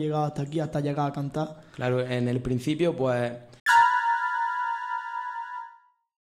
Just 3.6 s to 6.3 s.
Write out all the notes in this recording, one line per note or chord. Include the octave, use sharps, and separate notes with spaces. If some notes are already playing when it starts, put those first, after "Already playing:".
A#5 B5 F6 F#6 G#6 A6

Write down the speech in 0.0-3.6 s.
llegado hasta aquí, hasta llegar a cantar. Claro, en el principio pues